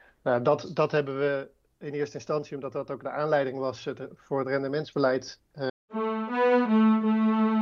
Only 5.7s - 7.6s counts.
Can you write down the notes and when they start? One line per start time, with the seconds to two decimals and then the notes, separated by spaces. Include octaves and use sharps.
5.93 A3
6.30 B3
6.68 A3
7.05 A3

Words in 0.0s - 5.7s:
nou, dat, dat hebben we in eerste instantie, omdat dat ook de aanleiding was voor het rendementsbeleid,